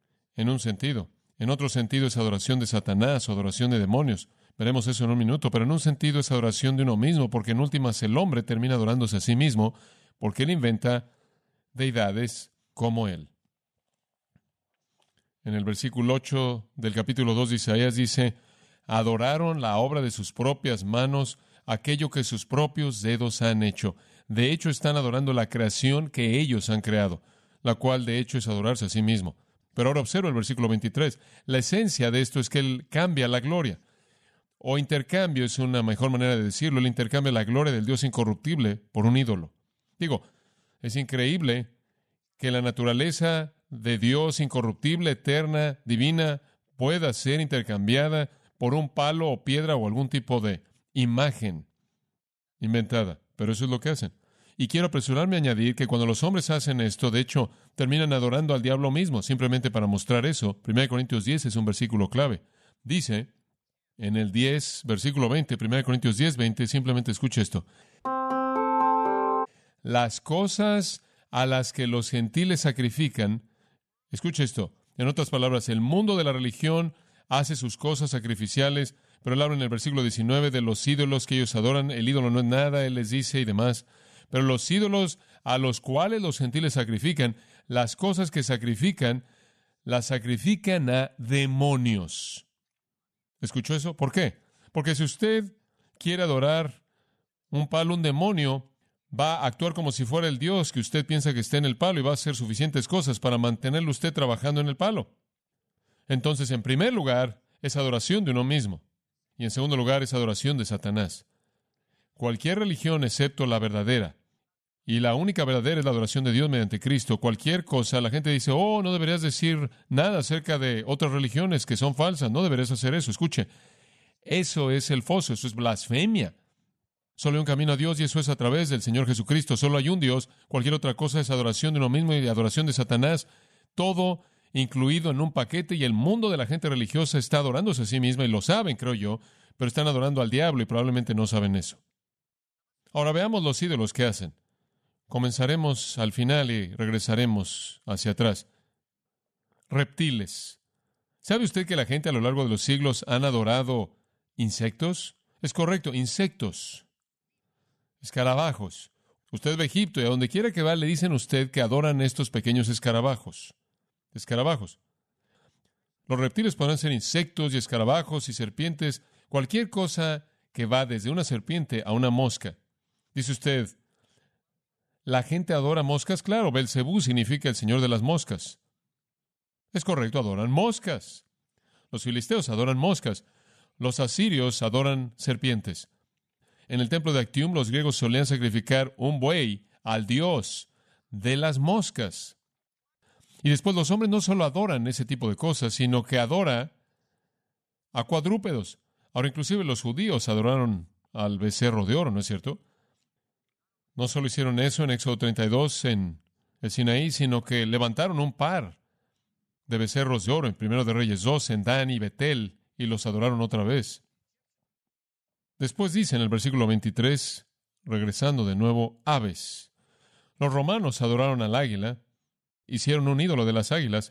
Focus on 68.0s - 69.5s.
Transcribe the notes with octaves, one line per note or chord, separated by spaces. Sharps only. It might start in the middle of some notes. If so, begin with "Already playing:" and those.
C4
C4
A4
C4
G3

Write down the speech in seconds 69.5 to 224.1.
Las cosas a las que los gentiles sacrifican, escuche esto, en otras palabras, el mundo de la religión hace sus cosas sacrificiales, pero él habla en el versículo 19 de los ídolos que ellos adoran. El ídolo no es nada, él les dice y demás. Pero los ídolos a los cuales los gentiles sacrifican, las cosas que sacrifican, las sacrifican a demonios. ¿Escuchó eso? ¿Por qué? Porque si usted quiere adorar un palo, un demonio, va a actuar como si fuera el Dios que usted piensa que está en el palo y va a hacer suficientes cosas para mantenerlo usted trabajando en el palo. Entonces, en primer lugar, es adoración de uno mismo. Y en segundo lugar, es adoración de Satanás. Cualquier religión excepto la verdadera, y la única verdadera es la adoración de Dios mediante Cristo. Cualquier cosa, la gente dice, oh, no deberías decir nada acerca de otras religiones que son falsas, no deberías hacer eso. Escuche, eso es el foso, eso es blasfemia. Solo hay un camino a Dios y eso es a través del Señor Jesucristo. Solo hay un Dios. Cualquier otra cosa es adoración de uno mismo y adoración de Satanás. Todo incluido en un paquete y el mundo de la gente religiosa está adorándose a sí misma y lo saben, creo yo, pero están adorando al diablo y probablemente no saben eso. Ahora veamos los ídolos que hacen. Comenzaremos al final y regresaremos hacia atrás. Reptiles. ¿Sabe usted que la gente a lo largo de los siglos han adorado insectos? Es correcto, insectos. Escarabajos. Usted ve a Egipto y a donde quiera que va le dicen a usted que adoran estos pequeños escarabajos. Escarabajos. Los reptiles podrán ser insectos y escarabajos y serpientes, cualquier cosa que va desde una serpiente a una mosca. Dice usted, la gente adora moscas, claro, Belcebú significa el señor de las moscas. Es correcto, adoran moscas. Los filisteos adoran moscas. Los asirios adoran serpientes. En el templo de Actium los griegos solían sacrificar un buey al dios de las moscas. Y después los hombres no solo adoran ese tipo de cosas, sino que adora a cuadrúpedos. Ahora inclusive los judíos adoraron al becerro de oro, ¿no es cierto? No solo hicieron eso en Éxodo 32 en el Sinaí, sino que levantaron un par de becerros de oro en Primero de Reyes 2 en Dan y Betel y los adoraron otra vez. Después dice en el versículo 23, regresando de nuevo, aves. Los romanos adoraron al águila, hicieron un ídolo de las águilas.